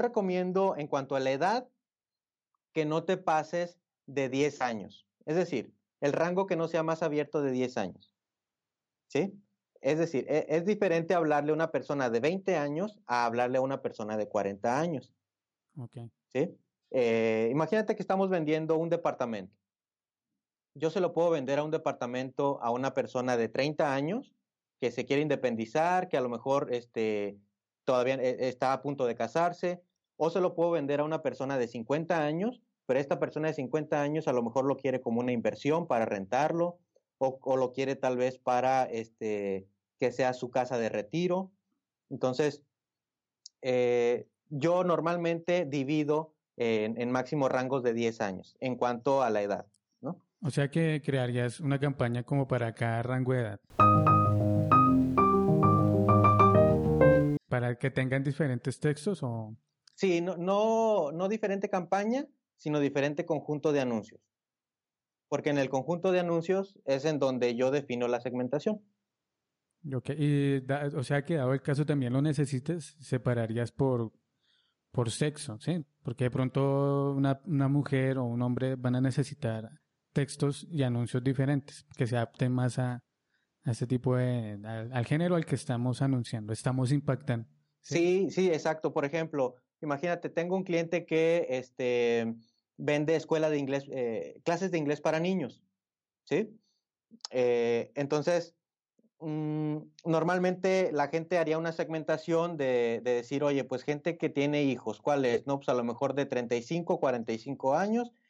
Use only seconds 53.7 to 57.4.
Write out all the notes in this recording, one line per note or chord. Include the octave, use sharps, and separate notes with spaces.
G#2 D#6
D#3
G#2 D#6
G#2
G#2
D#3
C3 D#6
F2
F2
G3 D6
G3
D#3
G#2 D6
G#2
G3
G#2 D6
G#2 D6
G3 D6
D#2 D#5
D#2
D#2
D3 C5
D3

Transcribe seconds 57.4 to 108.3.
para que tengan diferentes textos o... Sí, no, no, no diferente campaña, sino diferente conjunto de anuncios. Porque en el conjunto de anuncios es en donde yo defino la segmentación. Ok, y o sea que dado el caso también lo necesites, separarías por, por sexo, ¿sí? Porque de pronto una, una mujer o un hombre van a necesitar textos y anuncios diferentes que se adapten más a, a este tipo de, al, género al que estamos anunciando, estamos impactando. ¿sí? sí, exacto. Por ejemplo, imagínate, tengo un cliente que este, vende escuela de inglés, eh, clases de inglés para niños, ¿sí? Eh, entonces, mm, normalmente la gente haría una segmentación de, de, decir, oye, pues gente que tiene hijos, ¿cuál es? No, pues a lo mejor de 35, 45 años